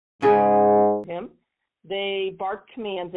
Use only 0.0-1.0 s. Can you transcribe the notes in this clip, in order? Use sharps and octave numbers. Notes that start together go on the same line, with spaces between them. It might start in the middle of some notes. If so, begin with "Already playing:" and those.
G#2 C#3 G#4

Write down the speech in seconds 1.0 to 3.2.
him. They barked commands